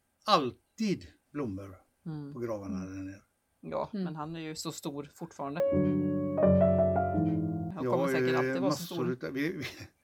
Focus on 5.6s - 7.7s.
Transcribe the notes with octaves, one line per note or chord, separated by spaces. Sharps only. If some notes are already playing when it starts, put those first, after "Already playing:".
Already playing: C#5
G2 D3 F#3
D#5
F#2 C#3 F#3 D5
E5
E5
F5
G#2 E3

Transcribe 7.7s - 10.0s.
Han Jag kommer säkert alltid vara så stor. utav, vi, vi,